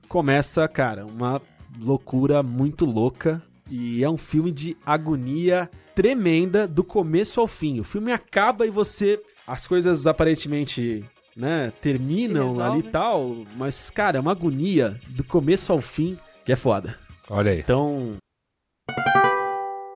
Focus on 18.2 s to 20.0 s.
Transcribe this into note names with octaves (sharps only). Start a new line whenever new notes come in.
F#5
F5
G5
G4
B4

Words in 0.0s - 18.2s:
começa, cara, uma loucura muito louca. E é um filme de agonia tremenda do começo ao fim. O filme acaba e você. As coisas aparentemente. Né, terminam ali e tal, mas, cara, é uma agonia do começo ao fim que é foda. Olha aí. Então,